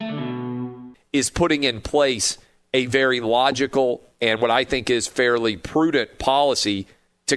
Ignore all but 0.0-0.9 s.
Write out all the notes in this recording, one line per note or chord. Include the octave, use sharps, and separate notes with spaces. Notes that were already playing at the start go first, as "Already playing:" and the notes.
A3
D3
B2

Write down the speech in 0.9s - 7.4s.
is putting in place a very logical and what I think is fairly prudent policy to